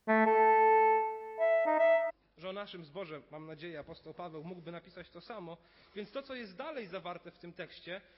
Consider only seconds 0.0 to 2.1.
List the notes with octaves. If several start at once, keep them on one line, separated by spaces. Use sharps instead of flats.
A3
A4
E5
D#4
E5